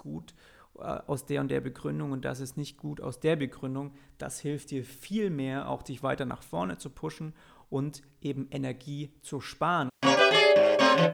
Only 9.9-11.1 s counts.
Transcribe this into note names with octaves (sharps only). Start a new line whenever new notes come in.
C3 A#3 C#5
G4 B4 E5
G#4 A4 D5
G#2
A3 C4 C#5
D3 E3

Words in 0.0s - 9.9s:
gut äh, aus der und der Begründung und das ist nicht gut aus der Begründung, das hilft dir viel mehr, auch dich weiter nach vorne zu pushen und eben Energie zu sparen